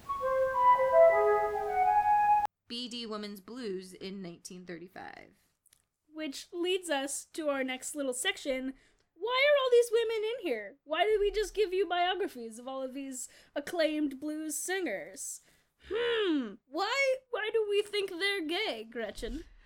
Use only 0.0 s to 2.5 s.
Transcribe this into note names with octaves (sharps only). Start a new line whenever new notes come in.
C#6
C5
B5
C5
E5
G#4
G5
F#5
G#5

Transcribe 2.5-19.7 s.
BD Woman's Blues in 1935. Which leads us to our next little section. Why are all these women in here? Why did we just give you biographies of all of these acclaimed blues singers? Hmm. Why why do we think they're gay, Gretchen?